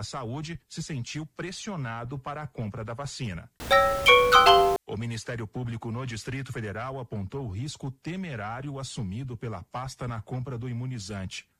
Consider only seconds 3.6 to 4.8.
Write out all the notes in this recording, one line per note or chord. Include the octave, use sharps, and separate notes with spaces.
C#5 G5 E6 A#6
B4 C#6 C#7 D7 G7
G5 C6 D#6 E6 F#6
G4 F5 A5 C6 F#7 G7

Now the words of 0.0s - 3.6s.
Saúde se sentiu pressionado para a compra da vacina.